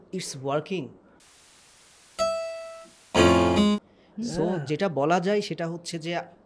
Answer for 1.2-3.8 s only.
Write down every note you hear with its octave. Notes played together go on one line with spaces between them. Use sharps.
E5
F2 A2 F3 C#4
G#3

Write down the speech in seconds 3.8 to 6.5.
সো যেটা বলা যায় সেটা হচ্ছে যে